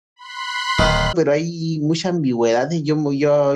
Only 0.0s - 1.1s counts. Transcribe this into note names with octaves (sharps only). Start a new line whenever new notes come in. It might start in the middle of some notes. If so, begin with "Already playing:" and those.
B5 C6 F#6
D1 D#3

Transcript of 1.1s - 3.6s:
pero hay mucha ambigüedad, yo, yo,